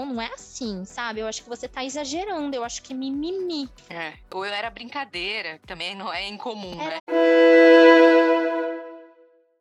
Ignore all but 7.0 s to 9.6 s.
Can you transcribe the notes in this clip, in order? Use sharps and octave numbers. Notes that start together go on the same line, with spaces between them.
E4 B4